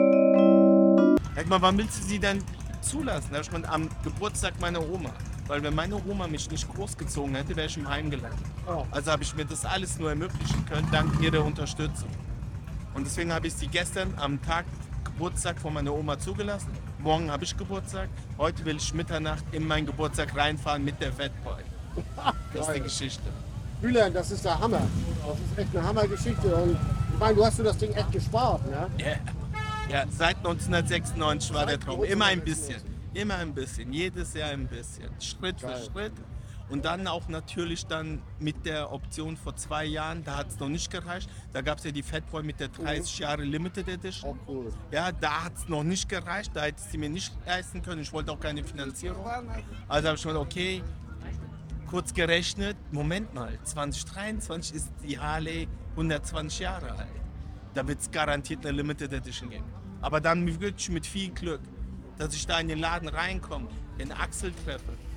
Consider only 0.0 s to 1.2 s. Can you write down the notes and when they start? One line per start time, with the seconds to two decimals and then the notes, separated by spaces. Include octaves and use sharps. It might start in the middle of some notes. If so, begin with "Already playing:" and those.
Already playing: G3 C4 E4 C#5 D5
0.13 D#5
0.34 G3 C4 E4
0.98 B3 D4 F4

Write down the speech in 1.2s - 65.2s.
Sag mal, wann willst du sie dann zulassen? Da ich gemeint, am Geburtstag meiner Oma. weil wenn meine Oma mich nicht großgezogen hätte, wäre ich im Heim gelandet. Oh. Also habe ich mir das alles nur ermöglichen können, dank ihrer Unterstützung. Und deswegen habe ich sie gestern am Tag Geburtstag von meiner Oma zugelassen. Morgen habe ich Geburtstag. Heute will ich Mitternacht in meinen Geburtstag reinfahren mit der Fatboy. Das ist die. Geschichte. Bülent, das ist der Hammer. Das ist echt eine Hammergeschichte. Und ich meine, du hast dir das Ding echt gespart, ne? Ja. Ja, seit 1996 war der Seit Traum. Immer ein bisschen. Immer ein bisschen. Jedes Jahr ein bisschen. Schritt Geil. für Schritt. Und dann auch natürlich dann mit der Option vor zwei Jahren, da hat es noch nicht gereicht. Da gab es ja die Fatboy mit der 30 Jahre Limited Edition. Auch cool. Ja, da hat es noch nicht gereicht. Da hätte ich sie mir nicht leisten können. Ich wollte auch keine Finanzierung. Also habe ich schon, okay, kurz gerechnet, Moment mal, 2023 ist die Harley 120 Jahre alt. Da wird es garantiert eine Limited Edition geben. Aber dann wirklich mit viel Glück, dass ich da in den Laden reinkomme, den Axel treffe